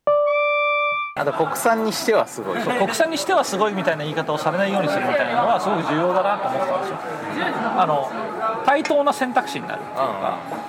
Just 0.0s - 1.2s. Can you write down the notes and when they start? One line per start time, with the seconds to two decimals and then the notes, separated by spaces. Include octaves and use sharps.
0.07 D5
0.27 D6